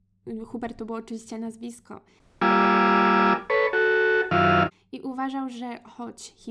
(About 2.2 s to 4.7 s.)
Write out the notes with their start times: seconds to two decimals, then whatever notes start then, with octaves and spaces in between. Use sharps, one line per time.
2.41 G3 A#3 F4 G#5 D6 E6
3.50 A4 B4 C#5
3.73 F#4 A4
4.31 F#2 D#3 E4 F4 F5